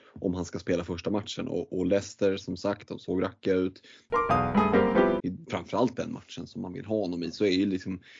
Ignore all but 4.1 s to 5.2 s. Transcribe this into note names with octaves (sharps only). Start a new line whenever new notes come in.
A#4 C6 D6
B1 E2 F5 D#6
G2 A3 G#4 D#6
F#2 G3 A#3 C4 G4 A#4
F3 G3 B3 C4 E4 G4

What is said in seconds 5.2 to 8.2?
Framförallt den matchen som man vill ha honom i så är ju liksom